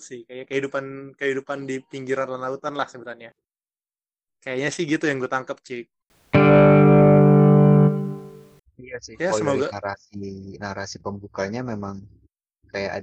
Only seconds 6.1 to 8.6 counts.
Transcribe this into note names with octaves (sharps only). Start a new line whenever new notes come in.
D3 G3